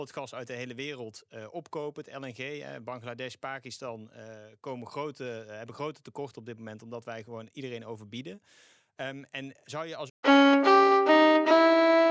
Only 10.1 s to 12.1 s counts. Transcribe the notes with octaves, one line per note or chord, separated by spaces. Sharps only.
C#4
G4
D#4
E4